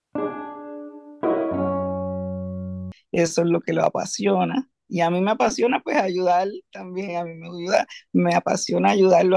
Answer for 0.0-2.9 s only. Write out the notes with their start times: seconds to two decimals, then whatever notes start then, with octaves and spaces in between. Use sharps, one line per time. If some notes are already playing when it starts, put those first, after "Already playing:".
0.15 D4 G#4
1.23 E4 F#4 A#4 C#5 D#5
1.51 F#2 C#4